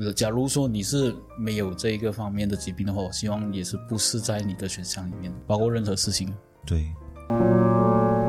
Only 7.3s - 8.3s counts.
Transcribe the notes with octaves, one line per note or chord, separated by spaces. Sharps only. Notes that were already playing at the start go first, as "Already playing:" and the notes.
Already playing: A#2
F#3
A3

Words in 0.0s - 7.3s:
假如说你是没有这一个方面的疾病的话，我希望也是不是在你的选项里面，包括任何事情。对，